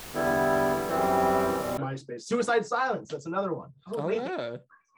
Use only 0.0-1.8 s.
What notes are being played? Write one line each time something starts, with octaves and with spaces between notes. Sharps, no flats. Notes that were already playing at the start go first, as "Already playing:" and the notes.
E2 D3 G3 B3 E4
F#2 E3 G3 C4
B2 G3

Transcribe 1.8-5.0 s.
MySpace. Suicide Silence. That's another one. Oh, oh yeah.